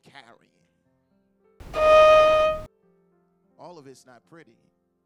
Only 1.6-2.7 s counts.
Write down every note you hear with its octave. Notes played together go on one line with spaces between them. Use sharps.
D#5